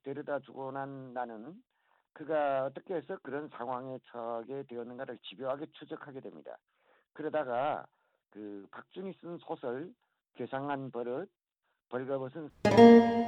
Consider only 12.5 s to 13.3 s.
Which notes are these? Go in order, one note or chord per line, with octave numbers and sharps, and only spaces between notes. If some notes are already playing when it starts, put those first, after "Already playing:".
G#3
G3
A#3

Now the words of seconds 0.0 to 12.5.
데려다 주고 난 나는 그가 어떻게 해서 그런 상황에 처하게 되었는가를 집요하게 추적하게 됩니다. 그러다가 그 박준이 쓴 소설 괴상한 버릇, 벌거벗은